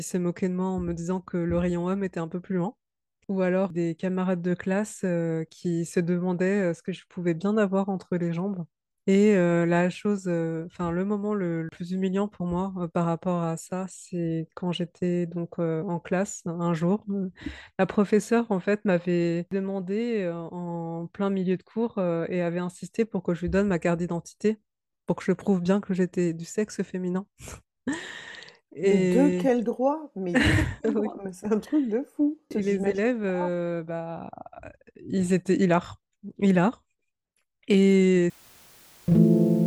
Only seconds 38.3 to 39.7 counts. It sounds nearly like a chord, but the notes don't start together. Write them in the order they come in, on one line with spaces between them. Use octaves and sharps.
F3 E3 A3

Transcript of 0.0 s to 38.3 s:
se moquaient de moi en me disant que le rayon homme était un peu plus loin, ou alors des camarades de classe qui se demandaient ce que je pouvais bien avoir entre les jambes. Et euh, la chose, euh, enfin le moment le, le plus humiliant pour moi euh, par rapport à ça, c'est quand j'étais donc en classe un jour. la professeure en fait m'avait demandé en plein milieu de cours et avait insisté pour que je lui donne ma carte d'identité pour que je prouve bien que j'étais du sexe féminin. De Et quel droit? Mais de quel oui. droit? Mais c'est un truc de fou. Et les élèves, bah, ils étaient hilars, hilars. Et